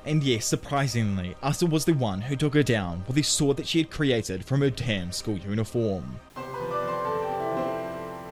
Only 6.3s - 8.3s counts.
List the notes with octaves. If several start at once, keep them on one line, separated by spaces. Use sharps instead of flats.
C3 C5 C6
B4 B5
F3
D5 D6
F2
C5 C6
F2 A4 A5
G4 G5
C3
E4 E5
F3
C4 C5